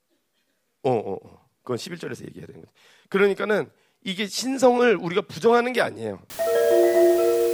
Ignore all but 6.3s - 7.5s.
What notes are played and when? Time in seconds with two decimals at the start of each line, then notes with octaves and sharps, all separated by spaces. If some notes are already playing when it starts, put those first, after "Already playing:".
6.39 E5
6.47 A#4
6.55 D5
6.71 F4 E5
6.83 F5
6.95 F4 E5
7.18 A#4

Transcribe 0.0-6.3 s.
어, 어, 어. 그건 11절에서 얘기해야 되는 거죠. 그러니까는 이게 신성을 우리가 부정하는 게 아니에요.